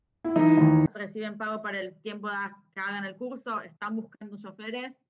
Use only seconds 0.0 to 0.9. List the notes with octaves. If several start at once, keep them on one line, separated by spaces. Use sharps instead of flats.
E4
E3 D#4
D#2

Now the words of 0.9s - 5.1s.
reciben pago para el tiempo de- que hagan el curso. ¿Están buscando choferes?